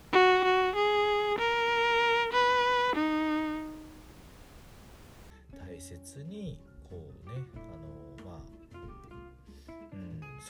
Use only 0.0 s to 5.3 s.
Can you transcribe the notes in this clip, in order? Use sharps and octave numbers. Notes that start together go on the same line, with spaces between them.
F#4
F#4
G#4
A#4
B4
D#4